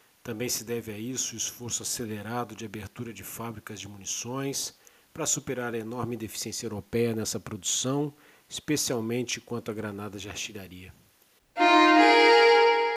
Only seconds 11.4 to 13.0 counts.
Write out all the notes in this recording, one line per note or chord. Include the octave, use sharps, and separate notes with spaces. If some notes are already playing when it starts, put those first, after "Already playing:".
D#4 F4
G#4 A#4